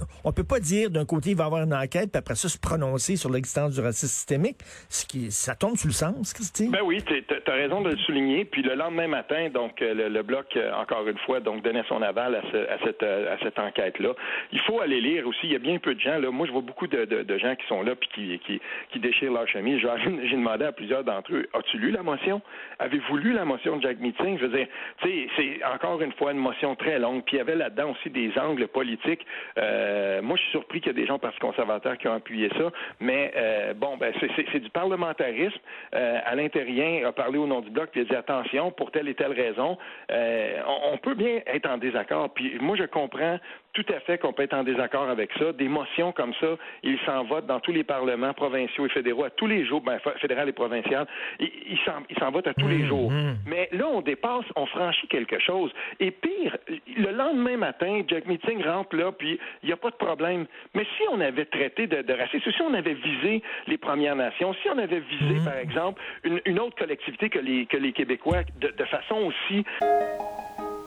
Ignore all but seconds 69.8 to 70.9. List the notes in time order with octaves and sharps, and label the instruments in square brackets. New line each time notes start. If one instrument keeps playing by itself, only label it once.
[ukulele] D#4 G#4 F5
D#5
G#5
G#5
D#4 G#4 G#5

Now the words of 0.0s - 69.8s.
on peut pas dire d'un côté, il va y avoir une enquête, puis après ça, se prononcer sur l'existence du racisme systémique. Ce qui, ça tombe sous le sens, Christine? Ben oui, tu as raison de le souligner. Puis le lendemain matin, donc, le, le Bloc, euh, encore une fois, donc, donnait son aval à, à cette, enquête-là. Il faut aller lire aussi. Il y a bien peu de gens. Là. Moi, je vois beaucoup de, gens qui sont là puis qui, déchirent leur chemise. J'ai demandé à plusieurs d'entre eux As-tu lu la motion? Avez-vous lu la motion de Jack Meeting? Je veux dire, c'est encore une fois une motion très longue. Puis il y avait là-dedans aussi des angles politiques. Euh, moi, je suis surpris qu'il y a des gens Parti conservateur qui ont appuyé ça. Mais euh, bon, ben c'est du parlementarisme. Euh, Alain Terrien a parlé au nom du bloc puis il a dit attention pour telle et telle raison. Euh, on peut bien être en désaccord. Puis moi, je comprends tout à fait qu'on peut être en désaccord avec ça. Des motions comme ça, ils s'en votent dans tous les parlements provinciaux et fédéraux à tous les jours, ben, fédéral et provincial, ils s'en votent à tous les mmh, jours. Mmh. Mais là, on dépasse, on franchit quelque chose. Et pire, le lendemain matin, Jack Meeting rentre là, puis il n'y a pas de problème. Mais si on avait traité de, de racisme, si on avait visé les Premières Nations, si on avait visé, mmh. par exemple, une, autre collectivité que les, que les Québécois de, façon aussi